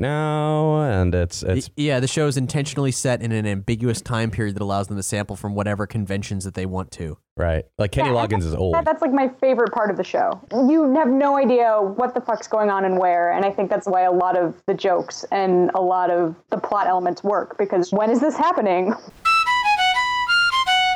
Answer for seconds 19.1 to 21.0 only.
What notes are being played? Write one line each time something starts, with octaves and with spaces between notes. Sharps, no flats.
E6
B5
G#5
F#5
B5
F6
C6
F#5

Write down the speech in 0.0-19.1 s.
now and it's it's yeah, the show is intentionally set in an ambiguous time period that allows them to sample from whatever conventions that they want to. right like kenny Yeah, loggins is old That, that's like my favorite part of the show. You have no idea what the fuck's going on and where, and I think that's why a lot of the jokes and a lot of the plot elements work. Because when is this happening?